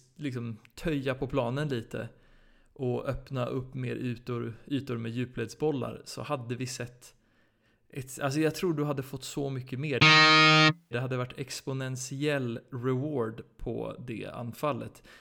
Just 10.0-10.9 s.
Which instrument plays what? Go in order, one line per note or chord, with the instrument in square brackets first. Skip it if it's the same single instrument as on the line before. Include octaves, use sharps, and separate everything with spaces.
[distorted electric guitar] D#3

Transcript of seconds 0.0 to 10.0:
liksom töja på planen lite och öppna upp mer ytor, ytor med djupledsbollar så hade vi sett ett, alltså jag tror du hade fått så mycket mer.